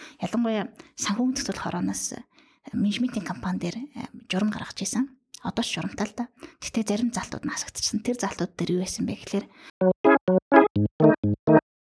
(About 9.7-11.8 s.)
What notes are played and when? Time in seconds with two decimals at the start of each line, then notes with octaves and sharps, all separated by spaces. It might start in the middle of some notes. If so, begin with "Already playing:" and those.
9.81 F#3
10.05 C#4 E4 G#4
10.28 F#3
10.52 C#4 E4 G#4
10.76 G#2
11.00 D#3 A3 D#4
11.24 G#2
11.47 D#3 A3 D#4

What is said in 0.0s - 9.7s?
Ялангуяа санхүү үндэслэл хорооноос менежментийн компани дээр журам гаргаж исэн одоо ч журамтай л да. Гэтэ зарим залтууд нь хасагдчихсан. Тэр залтууд дээр юу байсан бэ гэхээр